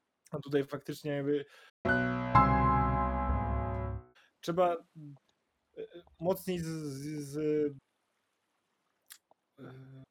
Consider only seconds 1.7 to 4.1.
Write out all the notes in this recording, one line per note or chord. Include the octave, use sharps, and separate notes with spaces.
B1 F#6
C2 B2 D3 C4 G#5 C6 E6
C#2 G#2